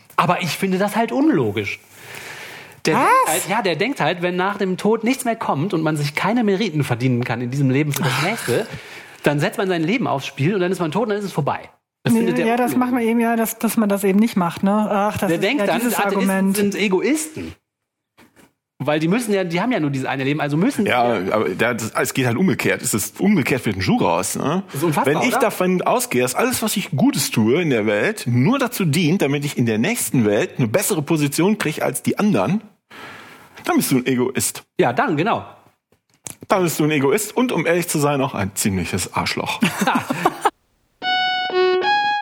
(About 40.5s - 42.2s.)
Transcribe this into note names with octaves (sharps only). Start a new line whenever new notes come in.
F#5
F#4
G#5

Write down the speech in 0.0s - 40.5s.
Aber ich finde das halt unlogisch. Der halt, ja, der denkt halt, wenn nach dem Tod nichts mehr kommt und man sich keine Meriten verdienen kann in diesem Leben für das nächste, dann setzt man sein Leben aufs Spiel und dann ist man tot und dann ist es vorbei. Das der ja, das macht man eben ja, dass, dass man das eben nicht macht. Ne? Ach, das Der ist denkt ja dann, dieses Atheisten Argument. sind Egoisten. Weil die müssen ja, die haben ja nur dieses eine Leben, also müssen Ja, aber da- das, es geht halt umgekehrt. Es ist umgekehrt wird ein Schuh raus. Ne? Wenn ich oder? davon ausgehe, dass alles, was ich Gutes tue in der Welt, nur dazu dient, damit ich in der nächsten Welt eine bessere Position kriege als die anderen, dann bist du ein Egoist. Ja, dann, genau. Dann bist du ein Egoist und um ehrlich zu sein auch ein ziemliches Arschloch.